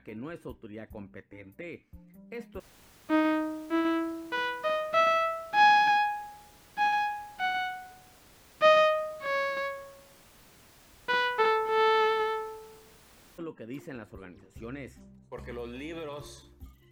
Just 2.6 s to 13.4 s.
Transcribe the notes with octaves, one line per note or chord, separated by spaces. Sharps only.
D#4
E4
B4
D#5
E5
G#5
G#5
F#5
D#5
C#5
B4
A4
A4